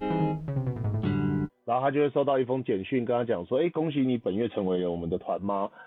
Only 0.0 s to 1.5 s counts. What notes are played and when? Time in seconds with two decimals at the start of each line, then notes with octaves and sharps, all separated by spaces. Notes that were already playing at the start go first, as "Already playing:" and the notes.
Already playing: G3 C4 D#4 G#4
0.10 E3
0.20 D#3
0.48 C#3
0.56 C3
0.67 B2
0.76 A2
0.84 G#2
0.94 A2
1.03 F#2 D3 G3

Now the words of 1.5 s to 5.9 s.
然后他就会收到一封简讯，跟他讲说：“哎，恭喜你本月成为了我们的团妈。